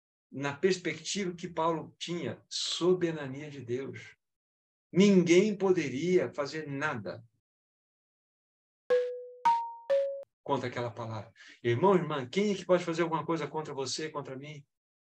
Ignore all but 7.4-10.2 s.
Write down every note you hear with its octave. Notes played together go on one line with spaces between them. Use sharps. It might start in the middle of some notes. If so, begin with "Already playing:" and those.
B4
A#5
C#5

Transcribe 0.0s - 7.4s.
Na perspectiva que Paulo tinha, soberania de Deus. Ninguém poderia fazer nada